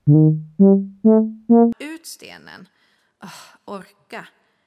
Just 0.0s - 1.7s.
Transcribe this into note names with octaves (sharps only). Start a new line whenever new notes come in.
D3
D#3
G3
A3
A#3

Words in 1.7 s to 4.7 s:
ut stenen? Oh, orka!